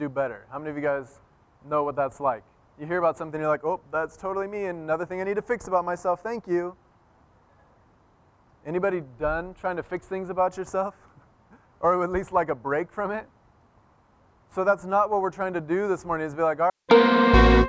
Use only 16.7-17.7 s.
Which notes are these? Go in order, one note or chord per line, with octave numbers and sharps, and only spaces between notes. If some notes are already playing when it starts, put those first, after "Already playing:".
A#3 B3 A#4 C5
A1 F#4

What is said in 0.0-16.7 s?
do better. How many of you guys know what that's like? You hear about something, you're like, oh, that's totally me, and another thing I need to fix about myself, thank you. Anybody done trying to fix things about yourself? or at least like a break from it. So that's not what we're trying to do this morning is be like, all